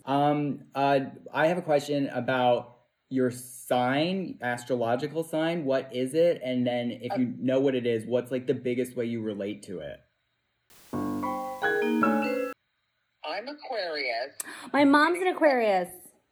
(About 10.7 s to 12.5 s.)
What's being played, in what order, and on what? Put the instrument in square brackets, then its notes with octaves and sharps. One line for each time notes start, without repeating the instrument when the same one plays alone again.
[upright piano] G1
[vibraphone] C5 G5 [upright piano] B5 C#6
[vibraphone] G#4 A#4 [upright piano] G5 F#6 G#6
[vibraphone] A#3 D#4
[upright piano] A3 D4 E6 [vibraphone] C#5 G#5
[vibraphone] C#4 B4 C5 [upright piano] E7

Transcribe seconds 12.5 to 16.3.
I'm Aquarius. My mom's an Aquarius.